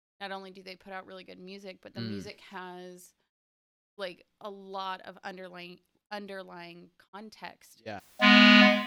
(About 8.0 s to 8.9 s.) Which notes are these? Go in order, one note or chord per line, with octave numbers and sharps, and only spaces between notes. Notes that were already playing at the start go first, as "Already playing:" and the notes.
G#3 B3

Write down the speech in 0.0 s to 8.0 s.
Not only do they put out really good music, but the Mm. music has like a lot of underlying underlying context Yeah.